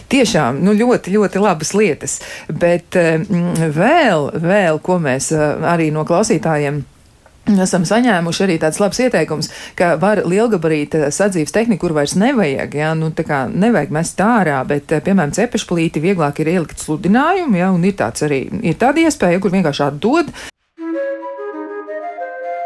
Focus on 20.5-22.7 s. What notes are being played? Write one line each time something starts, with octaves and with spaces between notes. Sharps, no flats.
E4
C#5
B5
G#4
D#4
G#4
D#5
F5
C5
F5